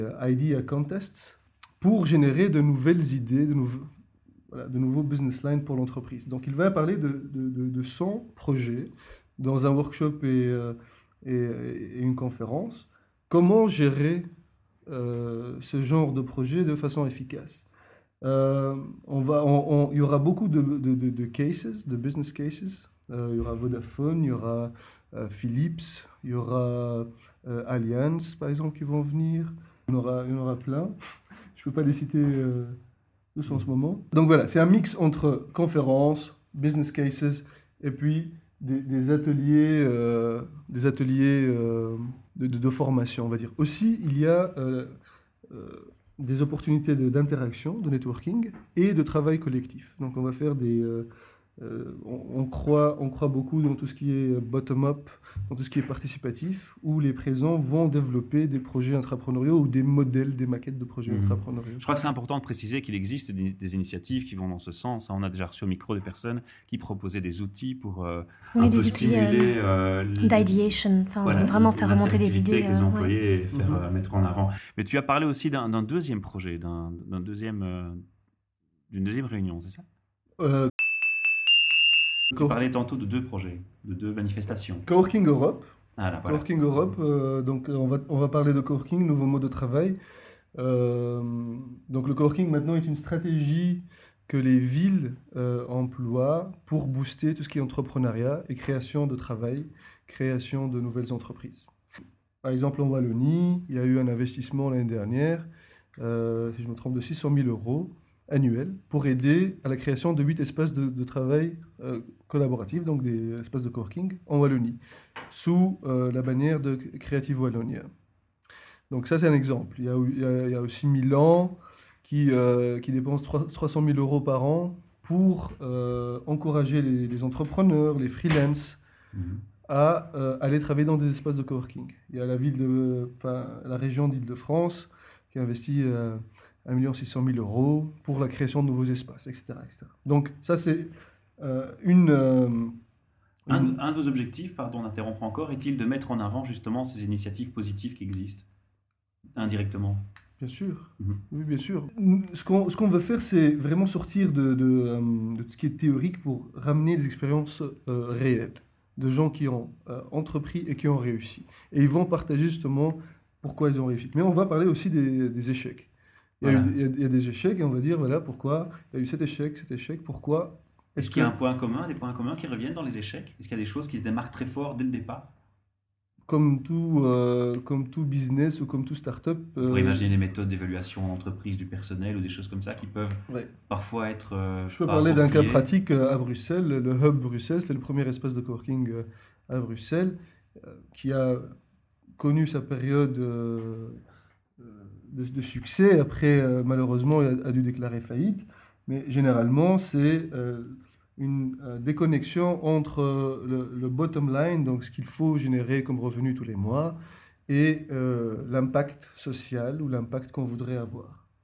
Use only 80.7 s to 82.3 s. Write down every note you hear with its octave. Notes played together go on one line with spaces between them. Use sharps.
E7
E7
E7
F7
E7
E7